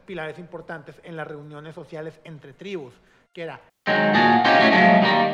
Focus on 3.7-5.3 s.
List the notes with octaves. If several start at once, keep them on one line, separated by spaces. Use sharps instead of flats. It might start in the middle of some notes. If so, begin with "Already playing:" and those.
D#3 F#3 G#3 C4
A#2 F#4 G#4 A5
C4 C#4 D#4 F4 G4 C#5
F#2 A2 F#3 A3 B3 C#4
A#2 F3 F#3 G#3 A3
D#3 G3 A#3